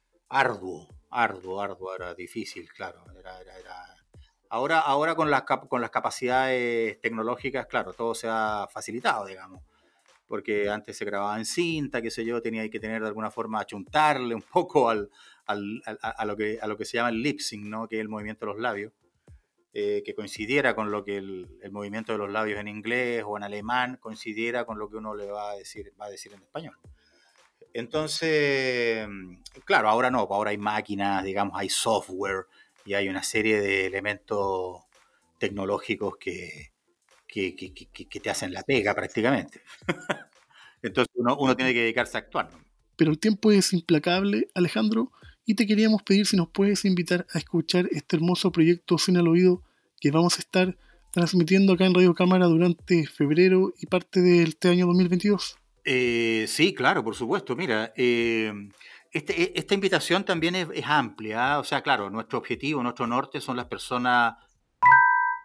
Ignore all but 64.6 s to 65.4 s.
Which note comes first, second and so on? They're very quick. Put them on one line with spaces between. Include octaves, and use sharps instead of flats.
B5 B6 A#5 G6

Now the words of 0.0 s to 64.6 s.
arduo, arduo, arduo, era difícil, claro. Era, era, Ahora, ahora con, las, con las capacidades tecnológicas, claro, todo se ha facilitado, digamos porque antes se grababa en cinta, qué sé yo, tenía que tener de alguna forma achuntarle un poco al, al, a, lo que, a lo que se llama el lip sync, ¿no? que es el movimiento de los labios, eh, que coincidiera con lo que el, el, movimiento de los labios en inglés o en alemán coincidiera con lo que uno le va a decir, va a decir en español. Entonces, claro, ahora no, ahora hay máquinas, digamos, hay software y hay una serie de elementos tecnológicos que, que, que, que te hacen la pega prácticamente. Entonces uno, uno, tiene que dedicarse a actuar. Pero el tiempo es implacable, Alejandro, y te queríamos pedir si nos puedes invitar a escuchar este hermoso proyecto Sin al Oído que vamos a estar transmitiendo acá en Radio Cámara durante febrero y parte de este año 2022. Eh, sí, claro, por supuesto. Mira, eh, este, e, esta invitación también es, amplia. ¿ah? O sea, claro, nuestro objetivo, nuestro norte son las personas